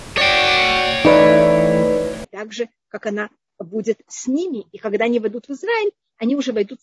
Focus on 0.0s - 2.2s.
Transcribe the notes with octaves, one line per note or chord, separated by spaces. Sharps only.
F#4 C#5 D5 G5
E3 A3 D#4 E4 B4 D5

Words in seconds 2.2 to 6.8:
также, как она будет с ними, и когда они войдут в Израиль, они уже войдут